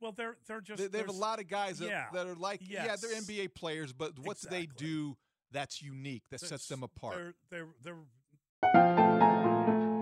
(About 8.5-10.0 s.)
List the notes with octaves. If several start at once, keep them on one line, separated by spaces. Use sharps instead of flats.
F#5
F3 F5 G5
A3 G5 A5
A3 G#5 A#5
A#2
A3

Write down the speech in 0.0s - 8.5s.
Well, they're they're just They, they have a lot of guys that, yeah, that are like, yeah, they're. NBA players, but what do they do that's unique, that sets them apart? They're they're they're.